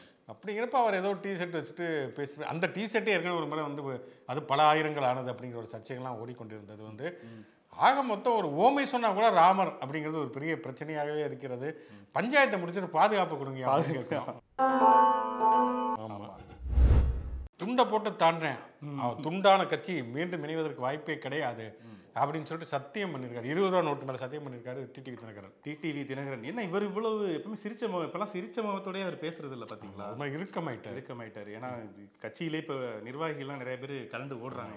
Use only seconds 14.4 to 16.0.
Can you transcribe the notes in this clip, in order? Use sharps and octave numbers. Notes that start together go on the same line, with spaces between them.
C4
B3
A3
B3
A3
B3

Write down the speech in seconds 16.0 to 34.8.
ஆமா. துண்டை போட்டு தாண்டேன் அவன் துண்டான கட்சி மீண்டும் இணைவதற்கு வாய்ப்பே கிடையாது. அப்படின்னு சொல்லிட்டு சத்தியம் பண்ணியிருக்காரு இருபது ரூபா நோட்டு மேல சத்தியம் பண்ணியிருக்காரு டிடிவி தினகரன். டிடிவி தினகரன். என்ன இவர் இவ்வளவு எப்பவுமே சிரிச்ச முகம் இப்பெல்லாம் சிரிச்ச முகத்தோடய அவர் பேசுறது இல்ல பாத்தீங்களா? ரொம்ப இறுக்கமாயிட்டாரு. இறுக்கமாயிட்டாரு. ஏன்னா கட்சியிலே இப்ப நிர்வாகிகள்லாம் நிறைய பேர் கலந்து ஓடுறாங்க.